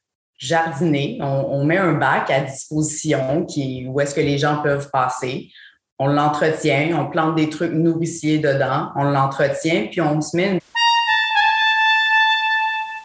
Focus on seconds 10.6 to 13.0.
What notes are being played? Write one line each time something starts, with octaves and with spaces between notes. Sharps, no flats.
A#5
A5
G#5
A5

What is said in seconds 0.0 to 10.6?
jardiner. On, met un bac à disposition où est-ce que les gens peuvent passer on l'entretient, on plante des trucs nourriciers dedans, on l'entretient, puis on se met une